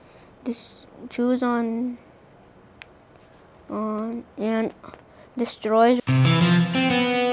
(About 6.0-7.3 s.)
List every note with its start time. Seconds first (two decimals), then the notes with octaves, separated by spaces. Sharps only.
6.09 C3
6.25 E3
6.41 F3
6.75 C4
6.90 B3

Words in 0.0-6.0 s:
dis, chews on on and destroys